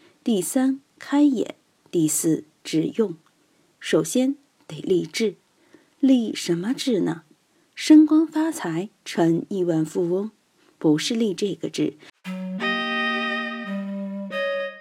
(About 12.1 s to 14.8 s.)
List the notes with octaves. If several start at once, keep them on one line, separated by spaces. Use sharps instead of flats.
F#3
A#3 G4 D#5
G3
C#5 D#5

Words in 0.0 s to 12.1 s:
第三，开眼；第四，止用。首先得立志，立什么志呢？升官发财，成亿万富翁，不是立这个志，